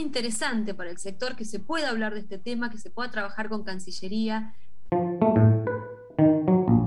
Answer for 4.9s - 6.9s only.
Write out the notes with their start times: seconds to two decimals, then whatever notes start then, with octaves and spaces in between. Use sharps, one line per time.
4.92 F3
5.22 A3
5.36 A2
5.67 B4
6.19 D#3
6.48 F#3
6.68 A#1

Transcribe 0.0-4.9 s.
interesante para el sector que se pueda hablar de este tema, que se pueda trabajar con Cancillería